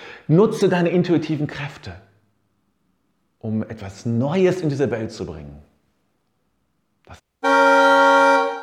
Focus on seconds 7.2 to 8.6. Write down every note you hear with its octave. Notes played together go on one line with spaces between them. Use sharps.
C#4 A#4 G5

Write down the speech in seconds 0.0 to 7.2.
Nutze deine intuitiven Kräfte, um etwas Neues in diese Welt zu bringen. Das